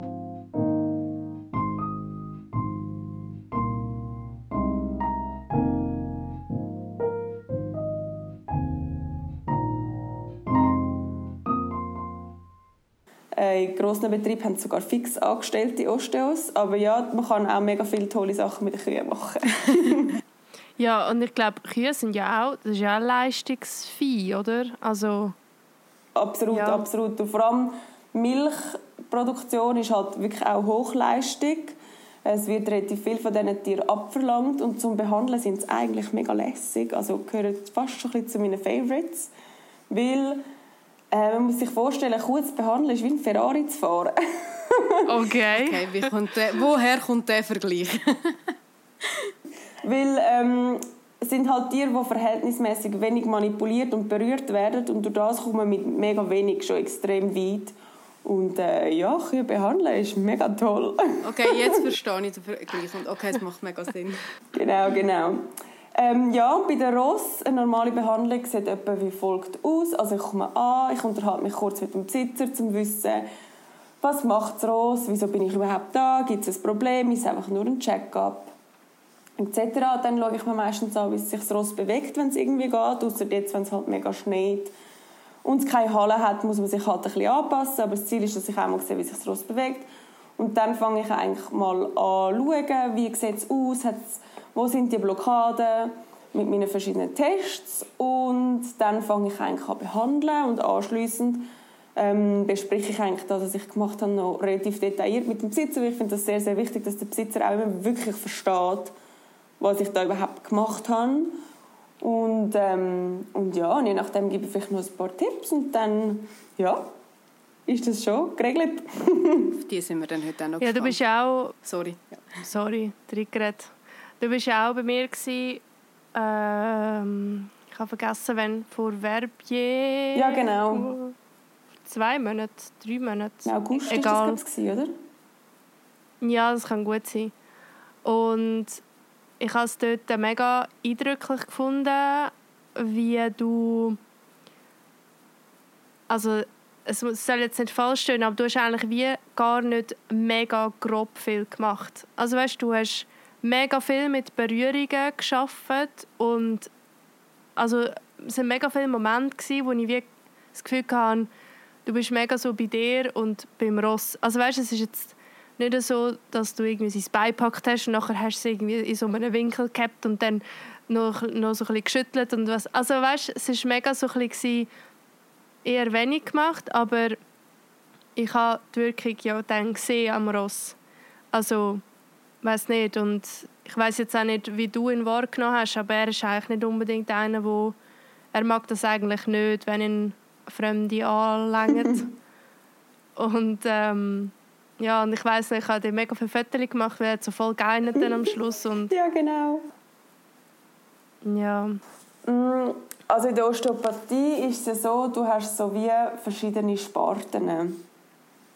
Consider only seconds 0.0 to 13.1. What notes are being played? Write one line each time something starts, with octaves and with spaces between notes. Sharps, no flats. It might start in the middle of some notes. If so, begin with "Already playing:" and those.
Already playing: G#2 F3 C4
G#2 D#3 A#3 D#4
G#1 G#2 G#3 C6
D#6
G#1 G#2 F3 G#3 C6
C2 A#2 A#3 D#4 C6
C2 C3 G#3 D#4 C6
A#5
F1 F2 D#3 A#3 D#4 G#5
G#2 F3 A#3 D#4
A#4
G#1 G#2 F3 C5
D#5
F1 D#2 D#3 C4 G#5
A#1 G#2 D#3 A#5
F2 C3 G#3 C4 D#4 C6
A#5
C6
F2 F3 A#3 D#6
C6
C6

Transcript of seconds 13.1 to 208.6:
in grossen Betrieben haben sogar fix angestellte Osteos. Aber ja, man kann auch mega viele tolle Sachen mit den Kühen machen. ja, und ich glaube, Kühe sind ja auch, das ist ja auch Leistungsvieh, oder? Also... Absolut, ja. absolut. Und vor allem Milchproduktion ist halt wirklich auch Hochleistung. Es wird relativ viel von diesen Tieren abverlangt und zum Behandeln sind sie eigentlich mega lässig. Also gehören fast schon ein bisschen zu meinen Favorites. Weil äh, man muss sich vorstellen, Kuh zu behandeln ist wie ein Ferrari zu fahren. okay. okay wie kommt der, woher kommt der Vergleich? Weil ähm, es sind halt Tiere, die verhältnismäßig wenig manipuliert und berührt werden und durch das kommt man mit mega wenig schon extrem weit. Und äh, ja, Kühe behandeln ist mega toll. okay, jetzt verstehe ich den Vergleich und okay, es macht mega Sinn. Genau, genau. Ähm, ja, bei der Ross, eine normale Behandlung sieht etwa wie folgt aus. Also ich komme an, ich unterhalte mich kurz mit dem Besitzer, um zu wissen, was macht das Ross, wieso bin ich überhaupt da, gibt es ein Problem, ist es einfach nur ein Check-up etc. Dann schaue ich mir meistens an, wie sich das Ross bewegt, wenn es irgendwie geht, außer jetzt, wenn es halt mega schneit und es keine Halle hat, muss man sich halt ein bisschen anpassen, aber das Ziel ist, dass ich einmal sehe, wie sich das Ross bewegt und dann fange ich eigentlich mal an schauen, wie sieht es aus, Hat's, wo sind die Blockaden mit meinen verschiedenen Tests und dann fange ich eigentlich an behandeln und anschließend ähm, bespreche ich eigentlich das, was ich gemacht habe, noch relativ detailliert mit dem Besitzer. Ich finde das sehr, sehr wichtig, dass der Besitzer auch immer wirklich versteht, was ich da überhaupt gemacht habe. Und, ähm, und ja, und je nachdem gebe ich vielleicht noch ein paar Tipps und dann, ja, ist das schon geregelt. Auf die sind wir dann heute auch noch Ja, gespannt. du bist auch... Sorry. Ja. Sorry, triggert. Du bist auch bei mir gewesen, ähm, ich habe vergessen, wenn vor Verbier... Ja, genau. Zwei Monate, drei Monate. Im August Egal. war das, oder? Ja, das kann gut sein. Und ich habe es dort mega eindrücklich gefunden, wie du also es soll jetzt nicht falsch stehen, aber du hast eigentlich wie gar nicht mega grob viel gemacht. Also weißt du, hast mega viel mit Berührungen geschafft und also es waren mega viele Momente, wo ich wie das Gefühl hatte, du bist mega so bei dir und beim Ross. Also weißt, es ist jetzt nicht so, dass du irgendwie sein Bein hast und nachher hast du es irgendwie in so einem Winkel gehabt und dann noch, noch so ein bisschen geschüttelt und was. Also weißt, es war mega so ein bisschen eher wenig gemacht, aber ich habe die Wirkung ja dann gesehen am Ross. Also, weiß nicht und ich weiß jetzt auch nicht, wie du ihn wahrgenommen hast, aber er ist eigentlich nicht unbedingt einer, wo er mag das eigentlich nicht, wenn ihn Fremde anlängen. und ähm, ja, und ich weiß nicht, ich habe mega viele Fotos gemacht, weil er so voll geeinert dann am Schluss. Und ja, genau. Ja. Mm, also in der Osteopathie ist es so, du hast so wie verschiedene Sparten.